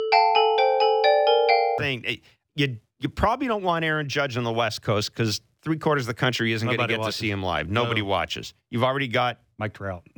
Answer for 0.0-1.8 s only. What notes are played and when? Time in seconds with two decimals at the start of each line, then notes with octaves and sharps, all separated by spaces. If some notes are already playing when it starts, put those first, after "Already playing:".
Already playing: A4
0.12 F5 G5 A5
0.35 A4 G#5
0.58 C5 G5
0.80 A4 G#5
1.04 D5 G5
1.27 A#4 G#5
1.49 F5 G5